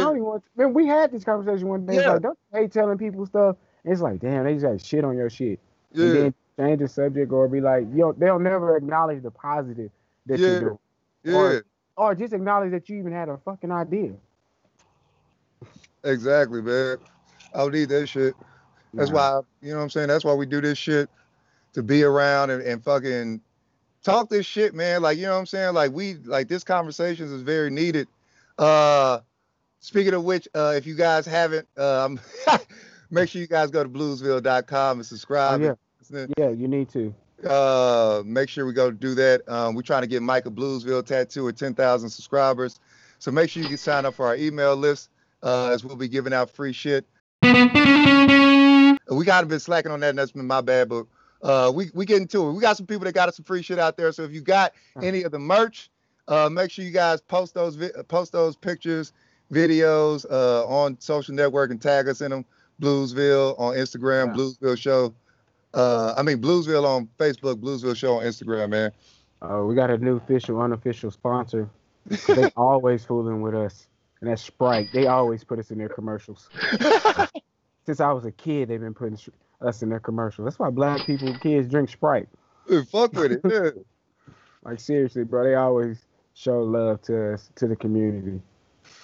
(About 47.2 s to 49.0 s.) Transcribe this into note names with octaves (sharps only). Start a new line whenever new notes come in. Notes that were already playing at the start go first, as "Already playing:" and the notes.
B3
B3
D4
C#4
D4
C#4
C#4